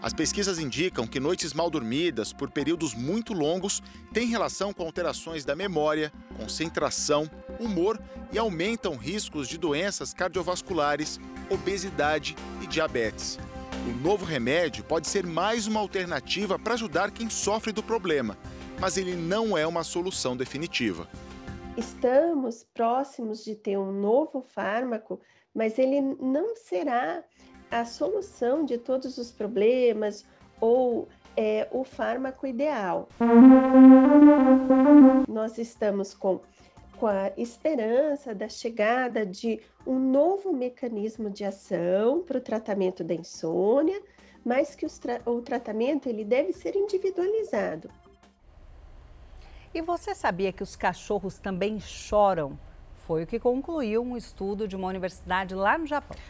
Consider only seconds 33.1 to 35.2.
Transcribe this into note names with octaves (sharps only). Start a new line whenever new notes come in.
A#3
C4
C4
D4
D4
C4
C4
D4
C4